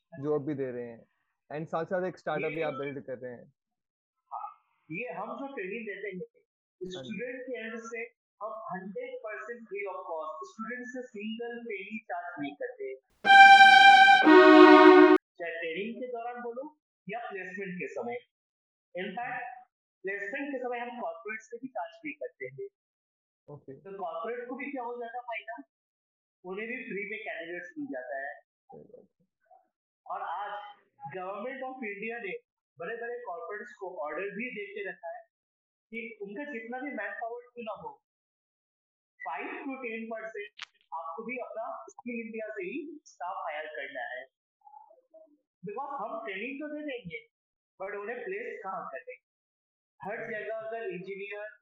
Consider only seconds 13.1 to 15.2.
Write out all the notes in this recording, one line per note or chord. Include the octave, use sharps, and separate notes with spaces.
G5
D#4 F#4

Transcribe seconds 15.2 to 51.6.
चाहे ट्रेनिंग के दौरान बोलो या प्लेसमेंट के समय। इनफैक्ट प्लेसमेंट के समय हम कॉर्पोरेट से भी चार्ज भी करते हैं। Okay. तो कॉर्पोरेट को भी क्या हो जाता है फ़ायदा? उन्हें भी फ्री में कैंडिडेट्स मिल जाता है। और आज गवर्नमेंट ऑफ़ इंडिया ने बड़े बड़े कॉर्पोरेट्स को ऑर्डर भी दे के रखा है कि उनका जितना भी मैन पावर क्यों ना हो फाइव टू टेन परसेंट आपको भी अपना स्किल इंडिया से ही स्टाफ हायर करना है। बिकॉज़ हम ट्रेनिंग तो दे देंगे बट उन्हें प्लेस कहाँ करें? हर जगह अगर इंजीनियर